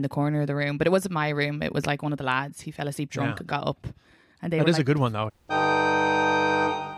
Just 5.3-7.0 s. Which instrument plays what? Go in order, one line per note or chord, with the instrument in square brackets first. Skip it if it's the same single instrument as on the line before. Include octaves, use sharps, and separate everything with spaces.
[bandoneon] G2 D3 D#4 G5 D#6 G6